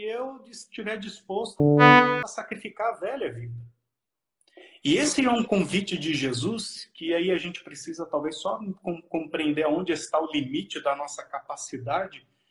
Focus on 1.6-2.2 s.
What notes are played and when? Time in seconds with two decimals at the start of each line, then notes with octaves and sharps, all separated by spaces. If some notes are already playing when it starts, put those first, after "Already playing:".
Already playing: D3
1.79 B3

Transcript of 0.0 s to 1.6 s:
eu estiver disposto